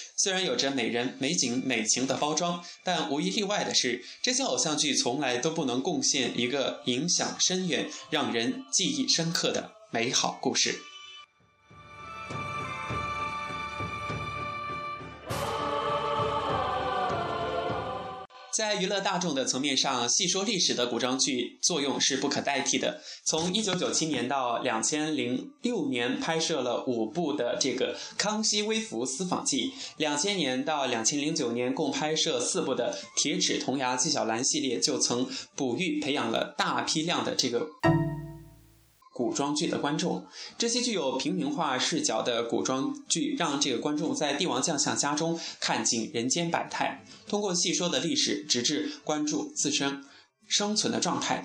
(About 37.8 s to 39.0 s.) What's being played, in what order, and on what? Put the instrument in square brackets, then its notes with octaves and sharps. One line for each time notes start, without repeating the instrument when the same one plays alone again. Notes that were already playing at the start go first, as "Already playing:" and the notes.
[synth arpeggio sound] A1 D3 E4 A#5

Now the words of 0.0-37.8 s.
虽然有着美人、美景、美情的包装，但无一例外的是，这些偶像剧从来都不能贡献一个影响深远、让人记忆深刻的美好故事。在娱乐大众的层面上，细说历史的古装剧作用是不可代替的。从一九九七年到两千零六年，拍摄了五部的这个《康熙微服私访记》；两千年到两千零九年，共拍摄四部的《铁齿铜牙纪晓岚》系列，就曾哺育培养了大批量的这个。